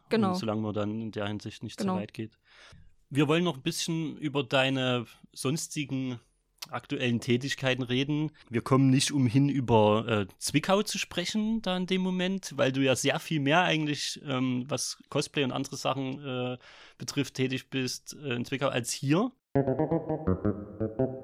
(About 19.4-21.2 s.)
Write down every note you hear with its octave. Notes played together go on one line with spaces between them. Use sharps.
C#3
C3
D#3
E3
D#3
F#2
G#2
A2
C3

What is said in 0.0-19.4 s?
Genau. Und solange man dann in der Hinsicht nicht genau. zu weit geht. Wir wollen noch ein bisschen über deine sonstigen aktuellen Tätigkeiten reden. Wir kommen nicht umhin, über äh, Zwickau zu sprechen, da in dem Moment, weil du ja sehr viel mehr eigentlich, ähm, was Cosplay und andere Sachen äh, betrifft, tätig bist äh, in Zwickau als hier.